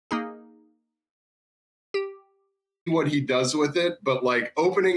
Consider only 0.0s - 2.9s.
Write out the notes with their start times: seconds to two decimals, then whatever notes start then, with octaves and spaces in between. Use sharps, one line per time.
0.11 A#3 D#4 G#4
1.94 G4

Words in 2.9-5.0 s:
what he does with it. But like opening